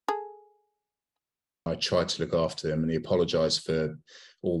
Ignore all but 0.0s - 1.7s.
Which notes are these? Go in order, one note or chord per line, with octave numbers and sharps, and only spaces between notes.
G#4 A4